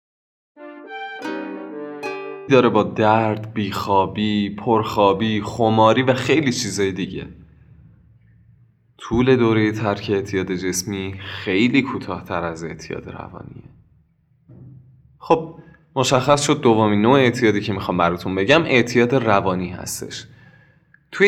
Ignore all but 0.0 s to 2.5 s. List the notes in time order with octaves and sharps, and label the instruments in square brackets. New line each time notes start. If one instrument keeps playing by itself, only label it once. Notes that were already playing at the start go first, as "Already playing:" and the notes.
[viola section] D4 F4
A4 G5
[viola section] G3 B3 C#4 [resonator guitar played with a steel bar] D#4 B4
[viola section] D3
[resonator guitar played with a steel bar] G4 G#5